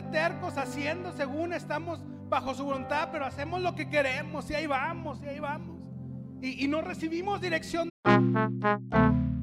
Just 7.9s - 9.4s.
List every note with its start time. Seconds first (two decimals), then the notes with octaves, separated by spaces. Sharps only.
8.06 B2 G3 G#3 C4 F4
8.35 A3
8.64 G#3
8.92 D2 C3 E3 G#3 A3 B3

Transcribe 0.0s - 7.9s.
tercos haciendo según estamos bajo su voluntad, pero hacemos lo que queremos y ahí vamos, y ahí vamos. Y, y no recibimos dirección